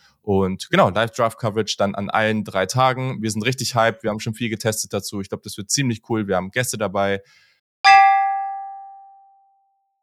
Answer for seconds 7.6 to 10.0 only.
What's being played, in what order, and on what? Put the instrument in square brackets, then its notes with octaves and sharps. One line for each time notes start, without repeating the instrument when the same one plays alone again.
[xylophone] G5 D6 G#6 B6 C7 E7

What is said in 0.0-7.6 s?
Und genau, Live-Draft-Coverage dann an allen drei Tagen. Wir sind richtig hyped. Wir haben schon viel getestet dazu. Ich glaube, das wird ziemlich cool. Wir haben Gäste dabei.